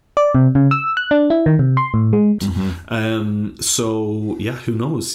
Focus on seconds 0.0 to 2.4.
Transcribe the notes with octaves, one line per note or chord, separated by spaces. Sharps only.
D5
C3
C#3
E6
F#6
D4
E4
D#3
C3
C6
A2
G#3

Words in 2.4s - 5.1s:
Mm-hmm. Um so yeah, who knows?